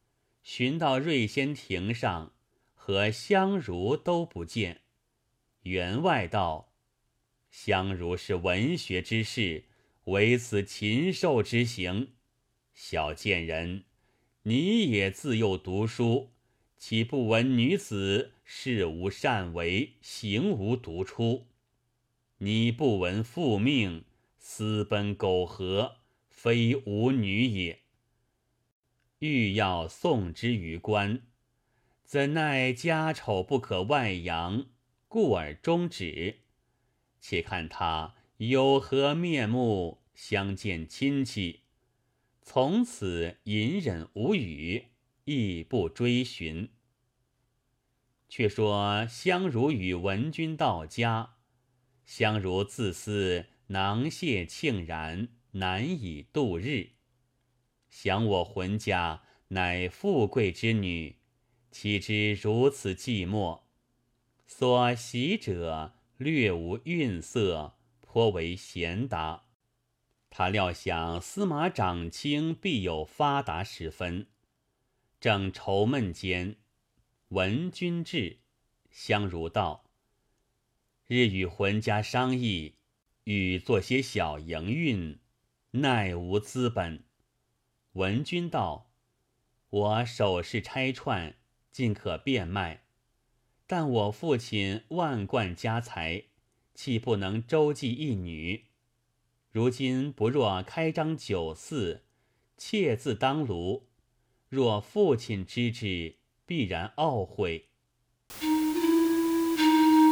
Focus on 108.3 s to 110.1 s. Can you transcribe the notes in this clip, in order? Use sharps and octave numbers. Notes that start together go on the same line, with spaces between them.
D#4
F4
E4
D#4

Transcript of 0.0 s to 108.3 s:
寻到瑞仙亭上，和香如都不见。员外道：“香如是文学之士，唯此禽兽之行。小贱人。”你也自幼读书，岂不闻女子事无善为，行无独出？你不闻父命，私奔苟合，非吾女也。欲要送之于官，怎奈家丑不可外扬，故而终止。且看他有何面目，相见亲戚。从此隐忍无语，亦不追寻。却说相如与文君到家，相如自思囊谢庆然，难以度日。想我浑家乃富贵之女，岂知如此寂寞？所喜者略无韵色，颇为贤达。他料想司马长卿必有发达时分，正愁闷间，闻君至，相如道：“日与浑家商议，欲做些小营运，奈无资本。”闻君道：“我首饰拆串，尽可变卖，但我父亲万贯家财，岂不能周济一女？”如今不若开张酒肆，妾自当炉。若父亲知之，必然懊悔。